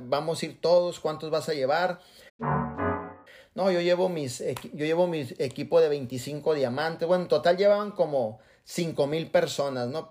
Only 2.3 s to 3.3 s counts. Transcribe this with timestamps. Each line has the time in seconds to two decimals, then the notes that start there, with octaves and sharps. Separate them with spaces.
2.41 D#2 D3 F#3
2.76 F#2 F3 B3 D4 G#4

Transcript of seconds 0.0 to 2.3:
¿Vamos a ir todos? ¿Cuántos vas a llevar?